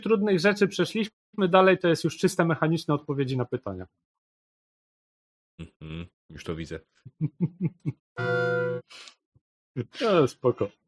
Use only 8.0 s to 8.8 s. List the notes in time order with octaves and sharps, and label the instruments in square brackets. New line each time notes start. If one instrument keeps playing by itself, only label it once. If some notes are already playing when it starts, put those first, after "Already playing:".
[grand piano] B2 [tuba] F3 [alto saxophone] B4 [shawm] F5